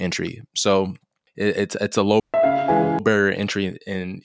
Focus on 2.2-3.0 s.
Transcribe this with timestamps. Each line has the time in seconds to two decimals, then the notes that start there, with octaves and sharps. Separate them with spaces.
2.34 E5
2.43 C#3 F5
2.68 E3 G#3 G#5